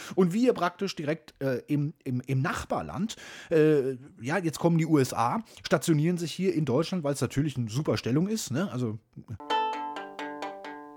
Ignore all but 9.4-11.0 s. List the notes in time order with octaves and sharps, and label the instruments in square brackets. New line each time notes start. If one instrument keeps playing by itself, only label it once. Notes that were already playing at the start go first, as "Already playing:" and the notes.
Already playing: [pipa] D3
B3 A4
D3
G3
D3
G3
D3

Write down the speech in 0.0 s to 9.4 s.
Und wir praktisch direkt äh, im, im, im Nachbarland, äh, ja, jetzt kommen die USA, stationieren sich hier in Deutschland, weil es natürlich eine super Stellung ist. Ne? Also